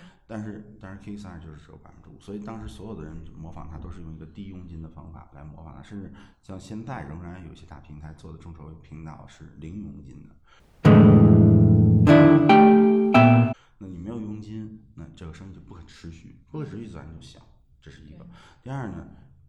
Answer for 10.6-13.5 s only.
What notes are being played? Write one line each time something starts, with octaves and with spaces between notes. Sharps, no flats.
F2 A2 D3 E3 G#3 A3
D3 D#3 D4 E4
A3 G4 G5
A#2 B3 E5 G5